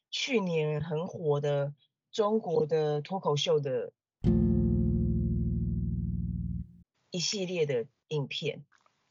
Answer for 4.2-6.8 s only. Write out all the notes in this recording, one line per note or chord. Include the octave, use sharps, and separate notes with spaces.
A#1 D#2 F3 A3